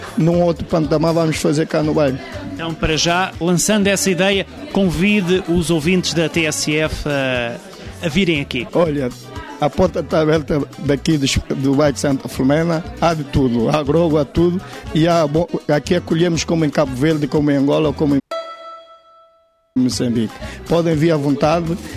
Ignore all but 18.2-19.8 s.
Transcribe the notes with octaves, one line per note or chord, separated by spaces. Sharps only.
E5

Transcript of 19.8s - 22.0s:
Moçambique. Podem vir à vontade.